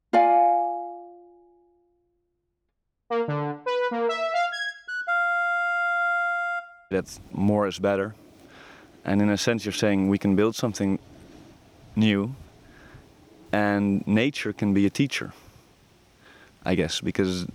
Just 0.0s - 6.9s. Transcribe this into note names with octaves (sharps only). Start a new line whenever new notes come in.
F4 D5 F5 G#5
A#3
D3
B4
A#3
E5
F5
G#6
F#6
F5